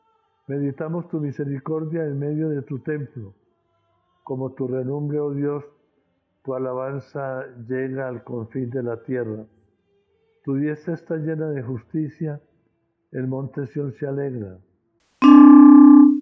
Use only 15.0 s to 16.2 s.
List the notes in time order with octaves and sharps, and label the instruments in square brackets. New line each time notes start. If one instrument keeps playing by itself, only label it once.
[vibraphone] C4 D4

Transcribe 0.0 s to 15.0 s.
meditamos tu misericordia en medio de tu templo. Como tu renombre, oh Dios, tu alabanza llega al confín de la tierra. Tu diestra está llena de justicia, el monte Sión se alegra,